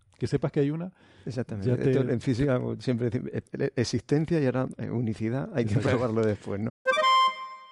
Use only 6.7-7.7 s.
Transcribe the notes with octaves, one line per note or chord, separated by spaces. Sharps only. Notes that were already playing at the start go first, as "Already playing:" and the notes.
C5
D6
D#5
C6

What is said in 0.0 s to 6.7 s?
que sepas que hay una. Exactamente. en física siempre decimos eh, existencia y ahora unicidad, hay que probarlo después, ¿no?